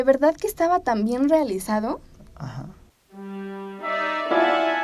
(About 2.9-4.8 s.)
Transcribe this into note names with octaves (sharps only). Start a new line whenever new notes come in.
G3
D#4 D5 E5
E4 F4 D5 E5 F#5 G#5 A5